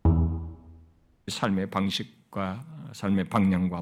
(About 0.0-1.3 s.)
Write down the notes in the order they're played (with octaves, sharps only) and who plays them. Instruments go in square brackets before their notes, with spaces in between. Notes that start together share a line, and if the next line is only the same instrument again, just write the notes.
[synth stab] E2